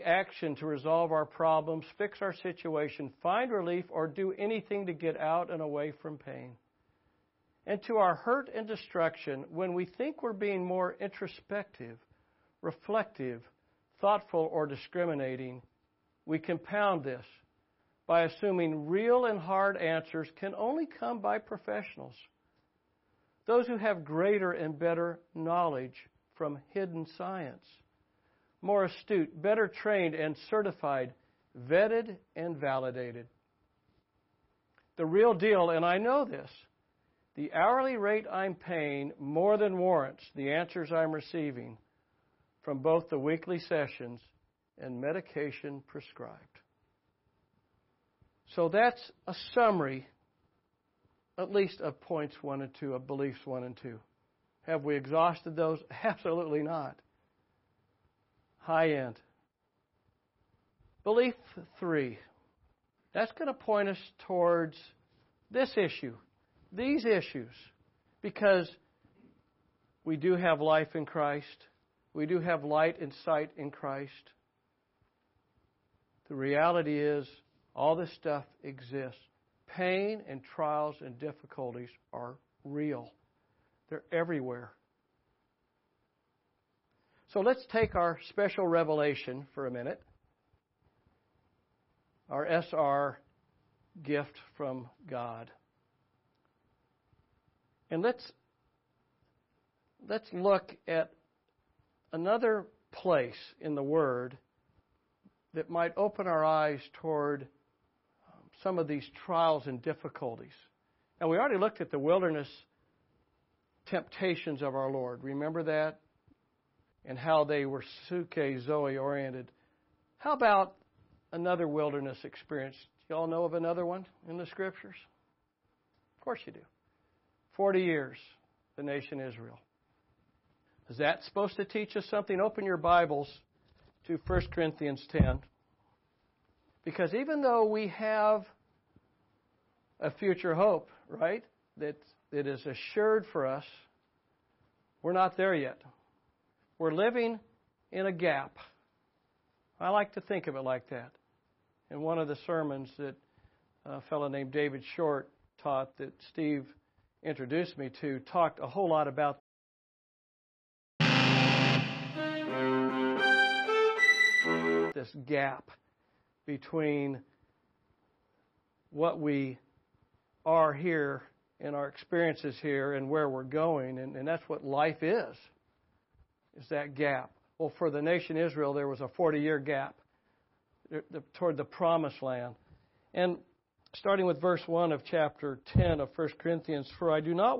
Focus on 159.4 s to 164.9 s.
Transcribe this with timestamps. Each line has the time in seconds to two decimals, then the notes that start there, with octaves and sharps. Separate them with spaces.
161.00 D#2 C3
162.15 D#4
162.48 C3
162.90 C3
163.20 G5
163.66 A4
163.98 B6
164.46 E2